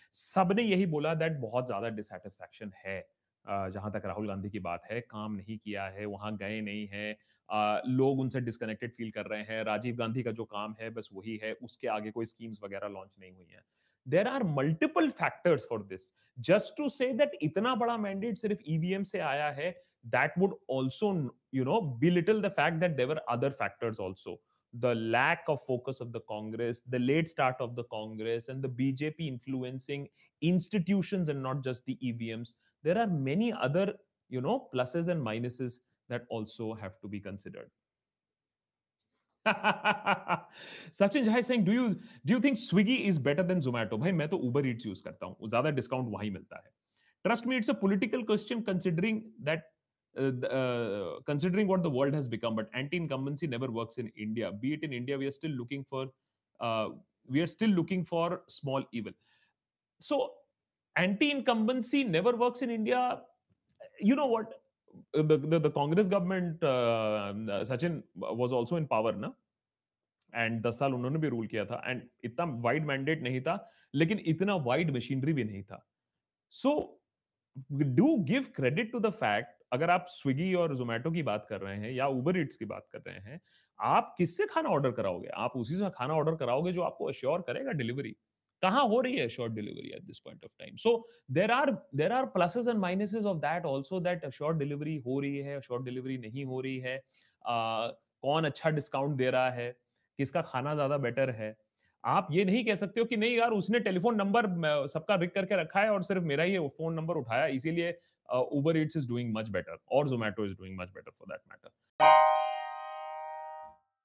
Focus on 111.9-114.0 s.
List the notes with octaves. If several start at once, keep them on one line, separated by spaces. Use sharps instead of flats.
D#5 F#5 G5 A#5 C6